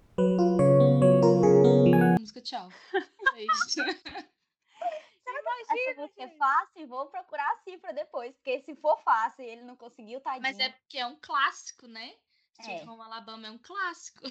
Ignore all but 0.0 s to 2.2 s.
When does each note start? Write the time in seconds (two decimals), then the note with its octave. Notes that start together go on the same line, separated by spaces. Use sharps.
0.18 F#3 B4
0.39 F4
0.59 C#3 C#5
0.80 B3
1.02 F#3 C#5
1.22 F4 A#4
1.43 C#3 G#4
1.64 B3 A#4
1.86 F3
1.93 G#5
2.01 F#5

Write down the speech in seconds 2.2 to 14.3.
música, tchau. É isso. Imagina, essa música é fácil, vou procurar a cifra depois, porque se for fácil e ele não conseguiu, tadinho. Mas é porque é um clássico, né? Sweet é. Home Alabama é um clássico.